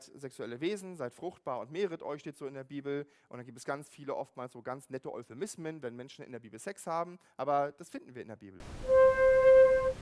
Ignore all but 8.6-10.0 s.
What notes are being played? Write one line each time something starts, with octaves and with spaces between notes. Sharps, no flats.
C5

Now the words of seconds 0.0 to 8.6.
sexuelle Wesen, seid fruchtbar und mehret euch, steht so in der Bibel. Und dann gibt es ganz viele, oftmals so ganz nette Euphemismen, wenn Menschen in der Bibel Sex haben. Aber das finden wir in der Bibel.